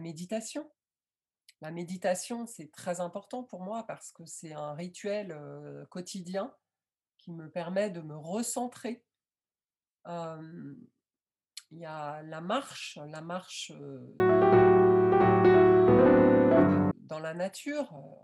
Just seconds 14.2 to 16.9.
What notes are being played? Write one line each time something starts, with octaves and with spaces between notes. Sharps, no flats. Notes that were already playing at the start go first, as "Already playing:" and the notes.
Already playing: A2 F#3 F#4
E4
G4
A2 F#3 F#4
G4
A2 F#3 F#4
F#4
E4
A2 F#3 B3
C4
D4
E4
G2 D3 F#3 F#4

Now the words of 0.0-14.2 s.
méditation, la méditation, c'est très important pour moi parce que c'est un rituel euh, quotidien qui me permet de me recentrer. il y a la marche, la marche euh,